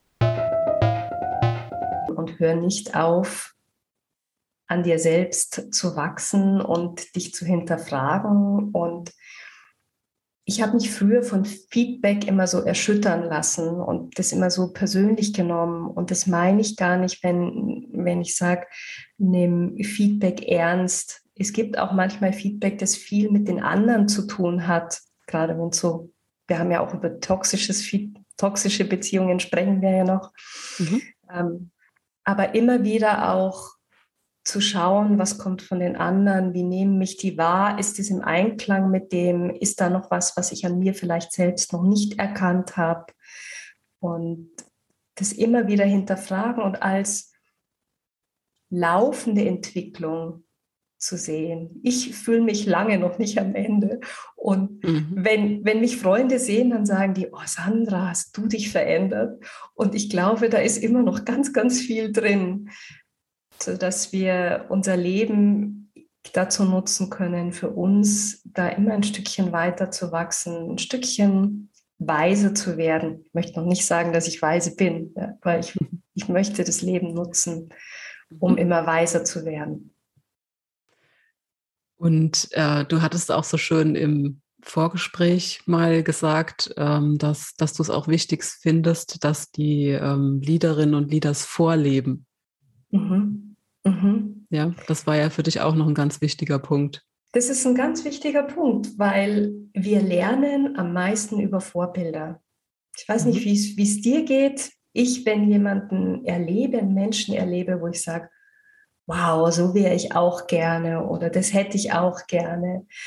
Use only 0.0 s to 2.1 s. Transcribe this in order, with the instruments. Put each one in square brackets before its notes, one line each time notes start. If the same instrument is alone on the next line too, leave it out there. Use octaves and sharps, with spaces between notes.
[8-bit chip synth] A#2 [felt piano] E5
[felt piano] E5
E5
D#5
[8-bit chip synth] A2 [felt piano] F5
[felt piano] F5
F#5
G5
[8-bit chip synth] A#2
[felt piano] F5
F#5
G5